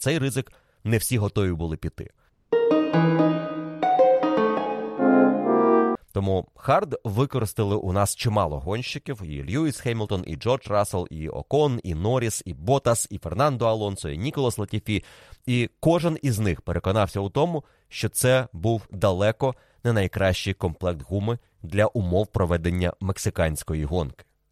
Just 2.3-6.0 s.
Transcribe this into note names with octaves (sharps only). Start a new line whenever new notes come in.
A#4
D#4
E3
D#4
F#5
C5
D#4
A3
G#5
D3 G#3 C4 F4
A#3 E4 F#4 G4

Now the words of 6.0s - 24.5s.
Тому хард використали у нас чимало гонщиків: і Льюіс Хемілтон, і Джордж Рассел, і Окон, і Норріс, і Ботас, і Фернандо Алонсо, і Ніколас Латіфі. І кожен із них переконався у тому, що це був далеко не найкращий комплект гуми для умов проведення мексиканської гонки.